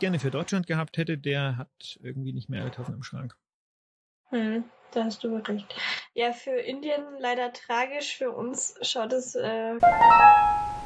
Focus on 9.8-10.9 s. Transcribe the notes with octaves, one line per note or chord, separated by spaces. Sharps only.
F5
A5
A#5
E6
G#5